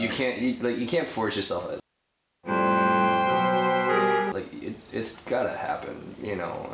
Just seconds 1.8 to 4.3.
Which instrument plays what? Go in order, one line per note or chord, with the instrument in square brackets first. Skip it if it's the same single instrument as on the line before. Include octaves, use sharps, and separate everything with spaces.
[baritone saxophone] F2 [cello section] A2 G3 [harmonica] C5 G5
[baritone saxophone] B2 [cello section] F#3
[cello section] G3 G4 [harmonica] G#4 A#4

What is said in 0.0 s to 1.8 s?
You can't you, like you can't force yourself.